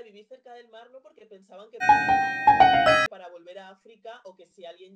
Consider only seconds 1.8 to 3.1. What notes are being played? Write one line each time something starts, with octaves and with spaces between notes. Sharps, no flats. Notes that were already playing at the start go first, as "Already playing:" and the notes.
Already playing: F#5 G6 A#6 D#7
G#5
G5
G#5
F#5
F5
D#5 E6 G#6 B6 D#7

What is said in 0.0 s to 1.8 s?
de vivir cerca del mar, ¿no? Porque pensaban que